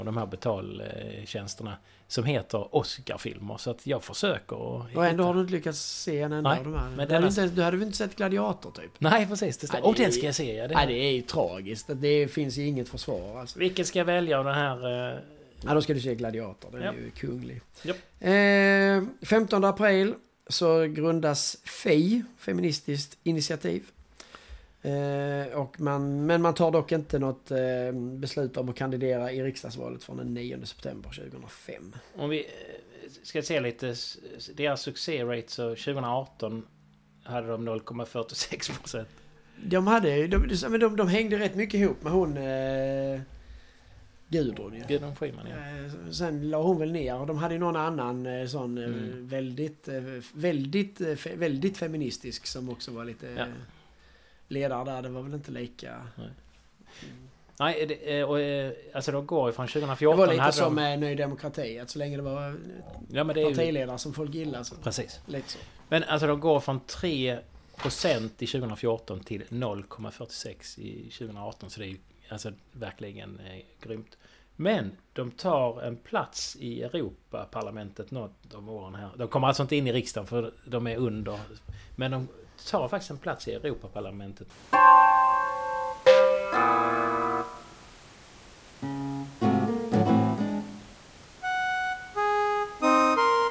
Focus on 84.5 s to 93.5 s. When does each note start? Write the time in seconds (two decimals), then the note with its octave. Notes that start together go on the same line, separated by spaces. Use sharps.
84.73 C5 C#5 G5 A5
86.06 G3 C5
86.52 A#2 B3 E4
88.82 C#3
89.41 G#2 C3 A3 F4 F#4
89.68 A#3
89.92 G#2 B2 D3 D#3 F3 F#3
90.05 A2 E3 C4 E4 F#4
90.38 G#3 D4
91.43 F#5
92.16 G#4
92.82 C4 D#4 D#6
93.17 A#4 C6